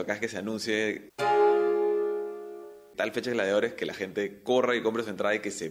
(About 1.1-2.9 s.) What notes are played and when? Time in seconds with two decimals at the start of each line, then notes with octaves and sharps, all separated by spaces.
1.19 G#3 D4 F4 G#4